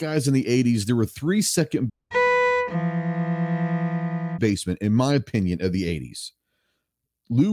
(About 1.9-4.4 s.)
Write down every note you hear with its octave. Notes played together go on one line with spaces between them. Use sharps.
B4
E3 F3